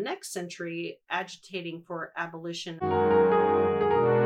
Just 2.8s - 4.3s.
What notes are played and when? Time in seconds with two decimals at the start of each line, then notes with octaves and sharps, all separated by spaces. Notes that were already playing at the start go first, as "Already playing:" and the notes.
Already playing: F#2 D#3 G#3 F#4
2.91 A#4
3.11 A#4
3.31 G#4
3.81 G#4
3.91 B2 G#3 D4 F#4 A#4